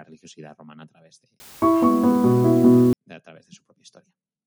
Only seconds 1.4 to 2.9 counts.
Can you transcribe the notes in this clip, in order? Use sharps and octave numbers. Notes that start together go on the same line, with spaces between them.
E4 C#6
B3 C#6
B3
B2
E4
B2